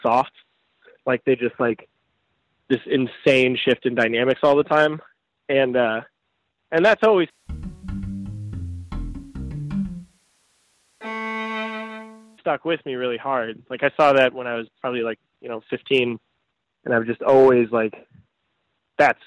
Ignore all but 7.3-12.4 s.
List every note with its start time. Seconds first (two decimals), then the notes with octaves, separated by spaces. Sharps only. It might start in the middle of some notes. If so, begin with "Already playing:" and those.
7.49 D#2
7.63 F#3
7.88 G2
8.03 G2
8.25 G#2
8.53 F2
8.92 E1
9.15 C#4
9.35 C2
9.51 D3
9.70 G3
9.85 F3
11.03 A3